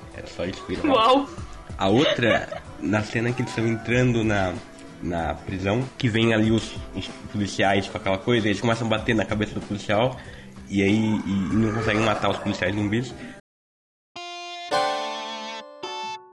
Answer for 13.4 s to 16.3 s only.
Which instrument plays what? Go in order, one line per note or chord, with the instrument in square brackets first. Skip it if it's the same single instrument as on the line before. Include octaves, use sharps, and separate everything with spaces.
[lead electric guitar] F4
[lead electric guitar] A3 [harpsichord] D4 C5 C6 [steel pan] A4 F#5 G5
[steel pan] F#4 A5 [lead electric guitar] A4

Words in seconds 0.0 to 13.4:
É só isso que ele fala. Uau. A outra, na cena que eles estão entrando na, na prisão, que vem ali os, os policiais com aquela coisa, eles começam a bater na cabeça do policial e aí e não conseguem matar os policiais zumbis.